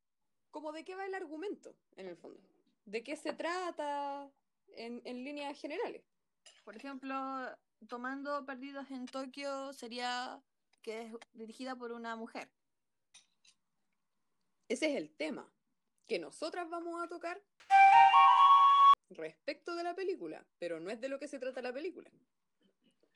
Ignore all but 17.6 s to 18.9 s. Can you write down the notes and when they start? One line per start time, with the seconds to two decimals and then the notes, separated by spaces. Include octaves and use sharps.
17.71 G5
17.93 A#5
18.14 C#6
18.28 B5
18.36 C#6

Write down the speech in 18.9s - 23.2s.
respecto de la película, pero no es de lo que se trata la película.